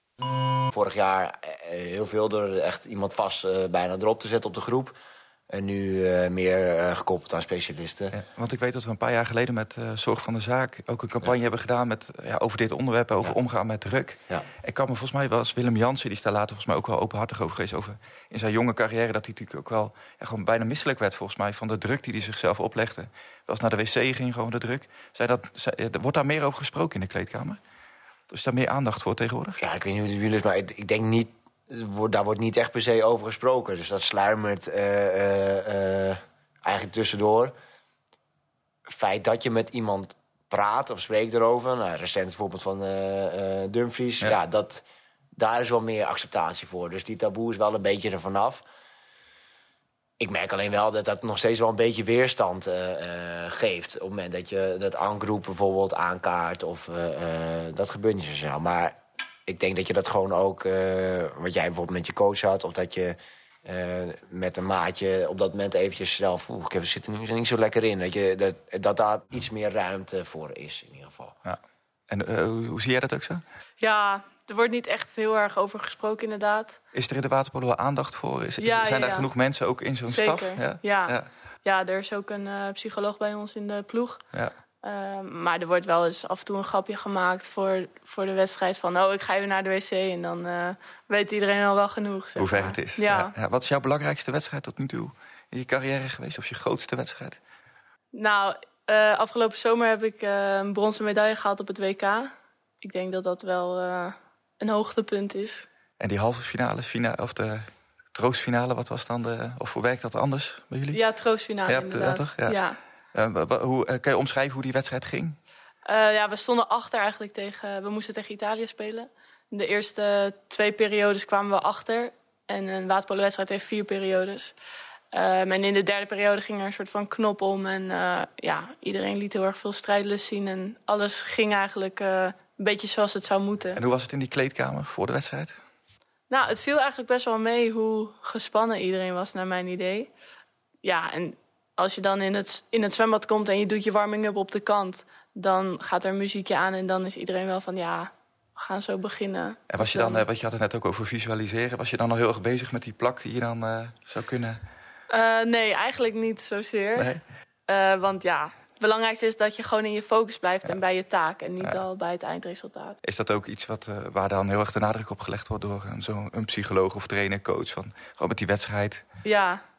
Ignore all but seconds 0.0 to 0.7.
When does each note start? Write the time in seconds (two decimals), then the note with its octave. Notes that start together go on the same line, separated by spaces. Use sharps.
0.22 C3 B5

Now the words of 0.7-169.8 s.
Vorig jaar heel veel door echt iemand vast bijna erop te zetten op de groep. En nu uh, meer uh, gekoppeld aan specialisten. Ja, want ik weet dat we een paar jaar geleden met Zorg van de Zaak ook een campagne ja. hebben gedaan met, ja, over dit onderwerp, over omgaan met druk. Ik kan me volgens mij was Willem Jansen, die is daar later volgens mij ook wel openhartig over geweest. Over in zijn jonge carrière dat hij natuurlijk ook wel gewoon bijna misselijk werd volgens mij van de druk die hij zichzelf oplegde. Als naar de wc ging, gewoon de druk. Zij dat, zij, wordt daar meer over gesproken in de kleedkamer? Is daar meer aandacht voor tegenwoordig? Ja, ik weet niet hoe het jullie is, maar ik, ik denk niet daar wordt niet echt per se over gesproken. Dus dat sluimert uh, uh, eigenlijk tussendoor. Feit dat je met iemand praat of spreekt erover. Nou, recent voorbeeld van Dumfries. Ja. ja, dat, daar is wel meer acceptatie voor. Dus die taboe is wel een beetje er vanaf. Ik merk alleen wel dat dat nog steeds wel een beetje weerstand geeft. Op het moment dat je dat aangroep bijvoorbeeld aankaart. Of dat gebeurt niet zo snel. Maar ik denk dat je dat gewoon ook, uh, wat jij bijvoorbeeld met je coach had, of dat je uh, met een maatje op dat moment eventjes zelf, oeh, ik zit er nu niet zo lekker in. Dat, je, dat, dat daar iets meer ruimte voor is, in ieder geval. Ja. En uh, hoe, hoe zie jij dat ook zo? Ja, er wordt niet echt heel erg over gesproken, inderdaad. Is er in de waterpolo aandacht voor? Is, ja, zijn daar genoeg mensen ook in zo'n staf? Ja? Ja. Ja. er is ook een psycholoog bij ons in de ploeg. Ja. Uh, maar er wordt wel eens af en toe een grapje gemaakt voor, voor de wedstrijd. Van, oh, ik ga even naar de wc. En dan uh, weet iedereen al wel genoeg. Zeg Hoe ver het is. Ja. ja. Wat is jouw belangrijkste wedstrijd tot nu toe in je carrière geweest? Of je grootste wedstrijd? Nou, uh, afgelopen zomer heb ik een bronzen medaille gehaald op het WK. Ik denk dat dat wel een hoogtepunt is. En die halve finale, finale of de troostfinale, wat was dan de... Of hoe werkt dat anders bij jullie? Ja, troostfinale ja, inderdaad. toch? ja. Uh, hoe, uh, kan je omschrijven hoe die wedstrijd ging? Uh, ja, we stonden achter eigenlijk tegen... We moesten tegen Italië spelen. In de eerste twee periodes kwamen we achter. En een waterpolo-wedstrijd heeft vier periodes. Um, en in de derde periode ging er een soort van knop om. En ja, iedereen liet heel erg veel strijdlust zien. En alles ging eigenlijk een beetje zoals het zou moeten. En hoe was het in die kleedkamer voor de wedstrijd? Nou, het viel eigenlijk best wel mee hoe gespannen iedereen was, naar mijn idee. Ja, en als je dan in het, in het zwembad komt en je doet je warming-up op de kant, dan gaat er muziekje aan en dan is iedereen wel van ja, we gaan zo beginnen. En was je dan, wat je had het net ook over visualiseren, was je dan al heel erg bezig met die plak die je dan uh, zou kunnen? Uh, nee, eigenlijk niet zozeer. Nee? Uh, want ja, het belangrijkste is dat je gewoon in je focus blijft en bij je taak en niet al bij het eindresultaat. Is dat ook iets wat, waar dan heel erg de nadruk op gelegd wordt door zo'n een psycholoog of trainer, coach? Van, gewoon met die wedstrijd? Ja,